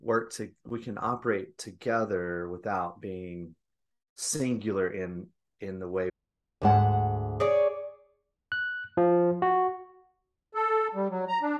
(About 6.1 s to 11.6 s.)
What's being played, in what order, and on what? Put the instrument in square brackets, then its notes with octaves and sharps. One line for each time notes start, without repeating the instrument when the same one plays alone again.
[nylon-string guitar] D2 G#2 F#5
[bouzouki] G#4 C#5 D5
[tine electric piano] F#6
F3
F#4
[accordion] A4
G3
F#3
A#5
D4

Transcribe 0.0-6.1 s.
work to we can operate together without being singular in in the way